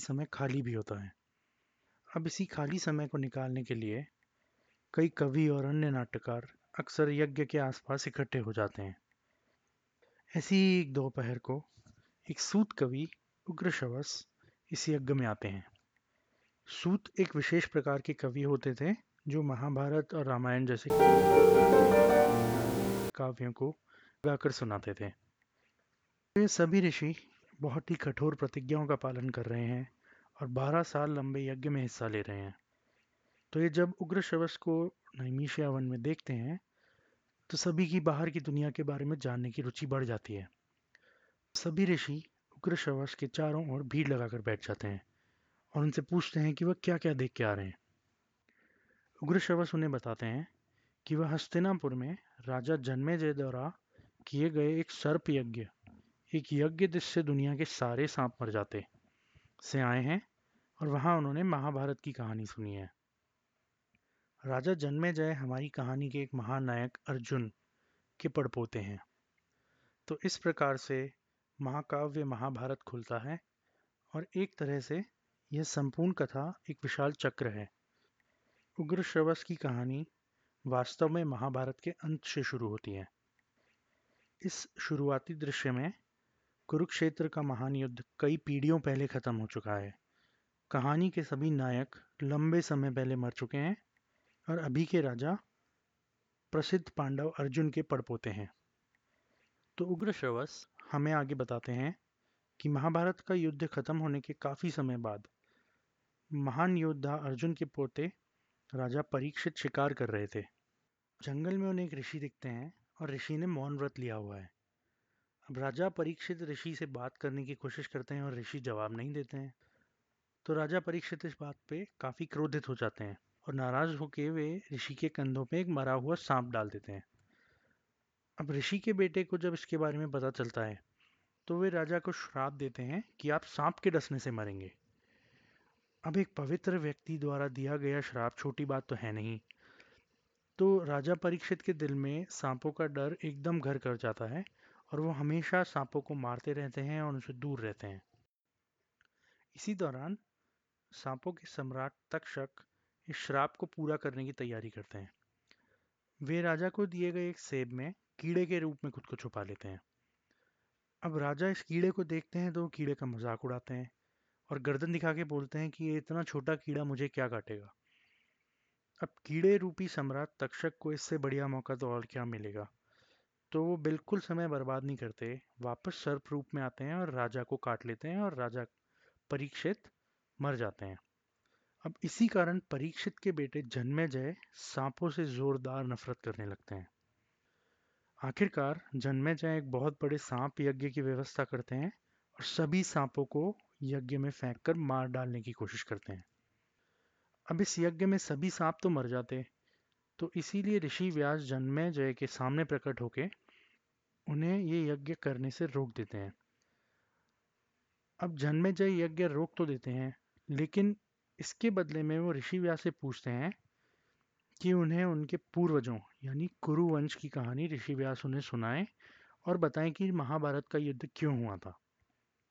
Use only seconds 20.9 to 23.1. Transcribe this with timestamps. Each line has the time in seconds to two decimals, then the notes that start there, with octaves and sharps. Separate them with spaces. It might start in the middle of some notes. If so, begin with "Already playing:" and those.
Already playing: D#3 F#3 A3 A4
20.99 G4 A#4
21.05 F#2
21.18 G4
21.30 F#3 A#4
21.37 A4
21.54 C2 G4 A#4
21.72 A4 C5
21.79 G3
21.91 A#4 D5
22.03 A#3
22.10 D5 F#5
22.28 A#2
22.52 C2
22.77 G3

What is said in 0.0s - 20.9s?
समय खाली भी होता है। अब इसी खाली समय को निकालने के लिए कई कवि और अन्य नाट्यकार अक्सर यज्ञ के आसपास इकट्ठे हो जाते हैं। ऐसी एक दोपहर को एक सूत कवि उग्रशवस इस यज्ञ में आते हैं। सूत एक विशेष प्रकार के कवि होते थे, जो महाभारत और रामायण जैसे